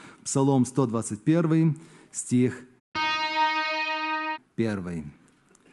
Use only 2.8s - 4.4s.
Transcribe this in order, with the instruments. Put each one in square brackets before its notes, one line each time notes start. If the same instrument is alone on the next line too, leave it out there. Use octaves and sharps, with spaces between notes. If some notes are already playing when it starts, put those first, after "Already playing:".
[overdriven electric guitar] D#4